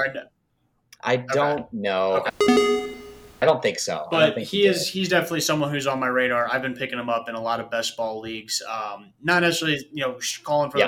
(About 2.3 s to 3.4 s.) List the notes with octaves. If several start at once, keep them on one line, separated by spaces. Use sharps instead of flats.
G#4
B3
G#4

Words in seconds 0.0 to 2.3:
I, I don't okay. know. Okay.